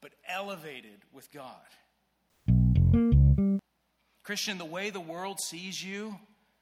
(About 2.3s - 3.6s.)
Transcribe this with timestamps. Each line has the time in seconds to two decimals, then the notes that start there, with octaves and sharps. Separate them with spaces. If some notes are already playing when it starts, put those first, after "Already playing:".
2.48 B1
2.75 F1
2.94 A#3
3.12 C#2
3.38 G3